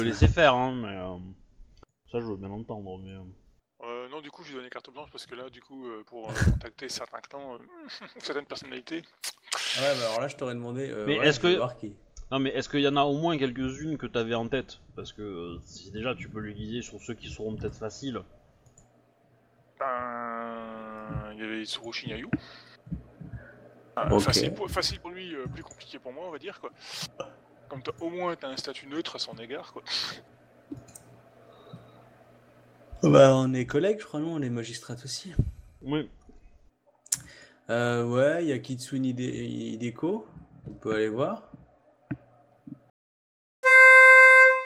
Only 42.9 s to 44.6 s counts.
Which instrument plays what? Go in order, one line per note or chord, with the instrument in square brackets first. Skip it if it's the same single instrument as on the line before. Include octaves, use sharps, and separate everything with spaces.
[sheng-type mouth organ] C5